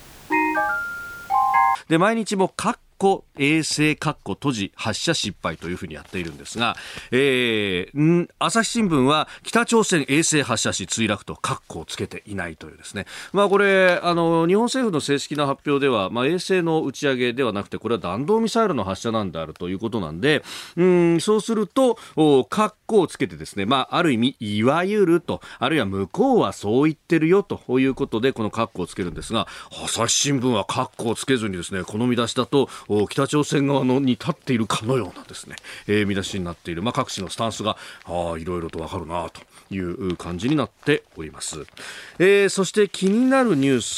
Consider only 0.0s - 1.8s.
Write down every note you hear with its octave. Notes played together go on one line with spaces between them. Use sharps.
D#4 F#4 A#5 A#6 C7 D#7
D#5 G#5 D6 G6
F6
G5 G#5 C6
G5 A#5 C6 G#6 C7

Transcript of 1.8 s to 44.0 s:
で、毎日も括ッコ衛星括弧閉じ発射失敗というふうにやっているんですが、えー、朝日新聞は北朝鮮衛星発射し墜落と括弧をつけていないというですね。まあこれ、あの、日本政府の正式な発表では、まあ衛星の打ち上げではなくて、これは弾道ミサイルの発射なんであるということなんで、うん、そうすると、括弧をつけてですね、まあある意味、いわゆると、あるいは向こうはそう言ってるよということで、この括弧をつけるんですが、朝日新聞は括弧をつけずにですね、この見出しだと、北朝鮮側のに立っているかのようなですね、えー、見出しになっている、まあ、各地のスタンスがあいろいろとわかるなという感じになっております、えー、そして気になるニュー